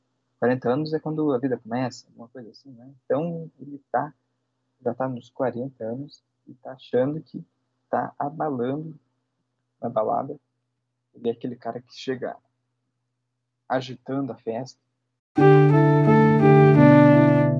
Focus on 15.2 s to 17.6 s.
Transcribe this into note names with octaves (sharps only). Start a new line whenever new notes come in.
D3 G4
E4 A4
A3 A4
D3 G4
B2 D4
E4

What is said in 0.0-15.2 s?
40 anos é quando a vida começa, uma coisa assim, né? Então ele tá já tá nos 40 anos e tá achando que tá abalando na balada. Ele é aquele cara que chega agitando a festa,